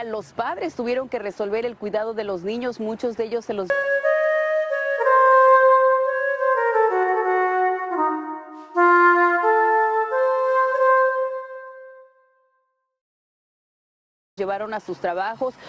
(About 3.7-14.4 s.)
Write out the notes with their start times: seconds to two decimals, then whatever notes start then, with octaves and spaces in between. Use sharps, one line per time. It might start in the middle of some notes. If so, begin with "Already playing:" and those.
Already playing: C#5
4.03 D#5
4.70 C#5
4.99 A#4
5.04 C5
6.05 C#5
6.38 C5
6.56 A#4
6.73 A4
6.90 F#4
7.07 F#4
7.15 A4
7.23 F#4
7.74 F#4
7.90 F4
7.97 D#4
8.75 F4
9.42 A4
10.11 C5
10.73 C#5
10.78 C5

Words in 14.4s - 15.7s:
llevaron a sus trabajos,